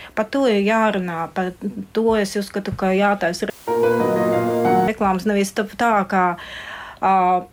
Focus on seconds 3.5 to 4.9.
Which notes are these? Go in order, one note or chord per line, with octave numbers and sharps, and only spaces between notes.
A#2 A#4
A#3 B4
F#3 D#5
A#2 D#5
A#2 F5
A#3
F#3 F#5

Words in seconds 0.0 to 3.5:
Par to ir jārunā, par to es uzskatu, ka jātaisa